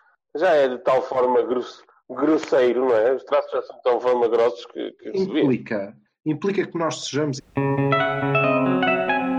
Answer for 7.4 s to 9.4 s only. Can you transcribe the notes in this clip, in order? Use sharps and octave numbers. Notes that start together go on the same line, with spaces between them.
C#3
C#3
E5
C#3 F#5
C#3
E5
C4 D#5
F#3
F#5
F#3 E5
C4 G#5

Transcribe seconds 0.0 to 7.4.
Já é de tal forma grosso grosseiro, não é? Os traços já são de tal forma grossos que, que implica, implica que nós sejamos